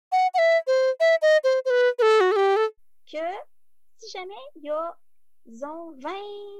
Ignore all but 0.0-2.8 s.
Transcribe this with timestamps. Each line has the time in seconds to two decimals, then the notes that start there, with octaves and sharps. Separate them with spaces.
0.12 F#5
0.34 F#5
0.38 E5
0.67 C5
1.00 E5
1.22 D#5
1.44 C5
1.65 C5
1.70 B4
1.99 B4
2.02 A4
2.21 F#4
2.32 A4
2.36 G4
2.56 A4